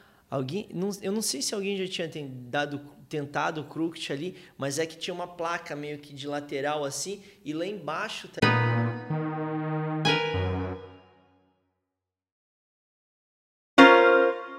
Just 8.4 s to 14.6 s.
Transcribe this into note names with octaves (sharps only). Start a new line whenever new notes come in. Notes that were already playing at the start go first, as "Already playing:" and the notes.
A#2 B3 D#4 B4
D#3
A#4 B4 G#5
F#2
C#4 F4 A#4 C5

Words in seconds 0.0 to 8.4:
Alguém, não, eu não sei se alguém já tinha ten- dado, tentado o crooked ali, mas é que tinha uma placa meio que de lateral assim, e lá embaixo, tá